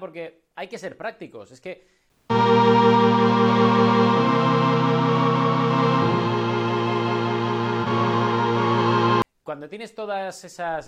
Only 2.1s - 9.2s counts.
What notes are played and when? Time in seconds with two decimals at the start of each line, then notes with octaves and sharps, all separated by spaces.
2.30 A#2 G3 A#3 A#4
3.22 C5
3.45 C#5
3.53 C5
3.61 C#5
3.69 C5
3.86 C#5
3.93 C5
4.16 C3 E3 A#3
5.08 C#5
5.34 C5
5.39 C#5
5.70 C5
6.01 A#2 F3 G#3
7.86 A#2 F3 G#3 C#5
8.10 C5
8.33 A#4
8.56 C#5
8.78 C5